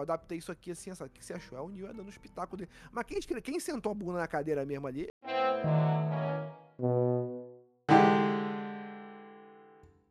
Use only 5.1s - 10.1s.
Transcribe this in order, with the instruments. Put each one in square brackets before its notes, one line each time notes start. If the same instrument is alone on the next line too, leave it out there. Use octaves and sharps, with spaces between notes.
[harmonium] A2 B3 E4 [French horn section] C4
[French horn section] D3 F#3 [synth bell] D#3
[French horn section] B2 A#3 C#4
[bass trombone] B2
[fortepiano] D3 E3 G#3 G4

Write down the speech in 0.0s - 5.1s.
Eu adaptei isso aqui assim, sabe? O que, que você achou? Aí o Neil ia dando um espetáculo dele. Mas quem, quem sentou a bunda na cadeira mesmo ali?